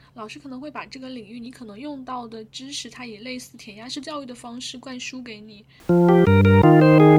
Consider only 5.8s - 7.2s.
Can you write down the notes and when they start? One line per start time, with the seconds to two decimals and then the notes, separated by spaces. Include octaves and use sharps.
5.89 F3
6.09 G4
6.27 G2 A#4
6.45 A#4
6.63 D#3 F4
6.81 C5
7.00 G#4